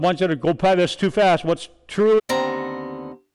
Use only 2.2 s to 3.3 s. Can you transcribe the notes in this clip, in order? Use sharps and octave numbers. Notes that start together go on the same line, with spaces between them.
D#2 D3 B3 C4 A#5